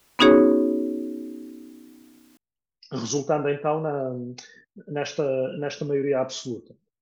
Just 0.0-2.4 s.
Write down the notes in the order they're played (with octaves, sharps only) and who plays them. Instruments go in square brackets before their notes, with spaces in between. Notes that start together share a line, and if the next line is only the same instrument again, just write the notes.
[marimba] B3 C#4 D#4 F#4 G#4 C#5